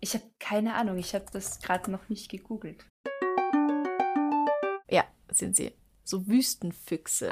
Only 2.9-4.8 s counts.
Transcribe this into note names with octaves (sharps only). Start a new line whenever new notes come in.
C#5
F#4
G5
D4
C#5
F#4
G5
D4
A5
D5
G4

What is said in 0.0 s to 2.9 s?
Ich habe keine Ahnung, ich habe das gerade noch nicht gegoogelt.